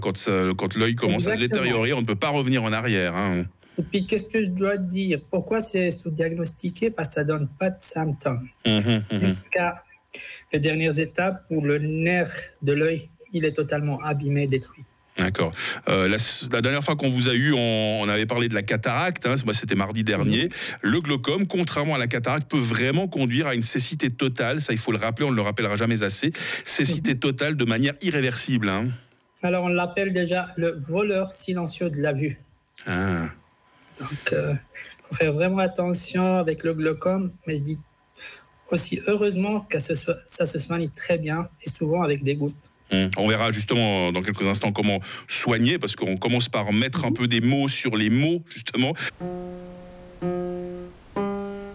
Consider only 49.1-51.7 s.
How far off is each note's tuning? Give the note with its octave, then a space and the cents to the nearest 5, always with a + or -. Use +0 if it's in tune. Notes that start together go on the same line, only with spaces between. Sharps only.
F3 +45
F3 +35
G3 +35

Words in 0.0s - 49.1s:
Quand, ça- quand l'œil commence à se détériorer, on ne peut pas revenir en arrière. hein. Et puis, qu'est-ce que je dois dire? Pourquoi c'est sous-diagnostiqué? Parce que ça donne pas de symptômes. Mhm, mhm. jusqu'à les dernières étapes où le nerf de l'œil il est totalement abîmé, détruit. D'accord. Euh, la, la dernière fois qu'on vous a eu, on, on avait parlé de la cataracte. hein, moi, c'était mardi dernier. Le glaucome, contrairement à la cataracte, peut vraiment conduire à une cécité totale. Ça, il faut le rappeler. On ne le rappellera jamais assez. Cécité totale de manière irréversible. hein. Alors on l'appelle déjà le voleur silencieux de la vue. Ah. Donc il faut faire vraiment attention avec le glaucome, mais je dis aussi heureusement que ça se soigne très bien et souvent avec des gouttes. Hum. On verra justement dans quelques instants comment soigner, parce qu'on commence par mettre un peu des mots sur les mots justement